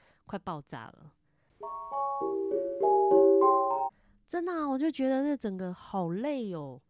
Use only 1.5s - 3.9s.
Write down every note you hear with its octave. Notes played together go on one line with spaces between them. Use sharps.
G#4 E5 A#5 C#6
C#5 E5 G#5 C#6
E4 G4 A#4
F4 G#4 C#5
G4 A#4 E5 G#5
E4 G4 C#5
G#4 C#5 G5 C6
G5 A#5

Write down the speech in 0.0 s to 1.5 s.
快爆炸了！